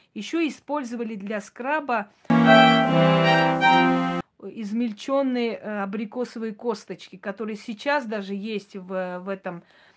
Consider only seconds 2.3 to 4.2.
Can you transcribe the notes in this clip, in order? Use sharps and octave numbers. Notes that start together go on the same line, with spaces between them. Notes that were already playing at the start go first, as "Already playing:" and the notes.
Already playing: E3 A#3 C#4
E5 G5
E3 G3 C4
G5 A#5
F3 C4 G5 A#5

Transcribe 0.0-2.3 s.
Еще использовали для скраба